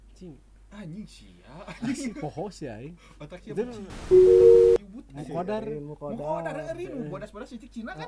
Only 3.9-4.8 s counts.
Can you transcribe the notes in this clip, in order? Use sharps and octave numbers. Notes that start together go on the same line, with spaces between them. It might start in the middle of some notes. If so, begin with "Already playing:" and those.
F#4
A#4
A#4
A#4